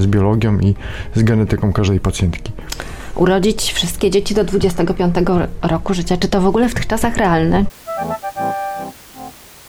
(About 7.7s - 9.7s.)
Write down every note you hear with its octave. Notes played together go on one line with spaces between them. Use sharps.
E5
E2 E3 A3 D5 G5
E5 A5
D5 G5
A2 E3 G3 C4 D5 G5
G2 E3 G3 C4
D2 D3 C4